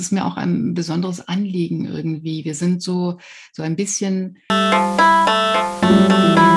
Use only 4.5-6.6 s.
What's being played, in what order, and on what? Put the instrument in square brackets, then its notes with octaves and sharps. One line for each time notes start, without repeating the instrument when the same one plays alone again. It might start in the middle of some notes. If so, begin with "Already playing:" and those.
Already playing: [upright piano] G3 [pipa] A3
[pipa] F3
E4
A3
F3
[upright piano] F#3 [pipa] A3
[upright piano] G3
F#3
[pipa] A3
[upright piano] E3
[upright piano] F3 [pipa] E4